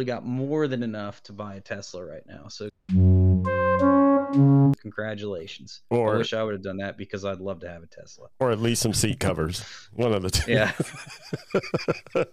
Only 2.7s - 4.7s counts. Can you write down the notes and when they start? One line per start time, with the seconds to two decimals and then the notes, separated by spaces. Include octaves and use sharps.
2.91 F#2
3.45 C5
3.80 C#4
4.36 C#3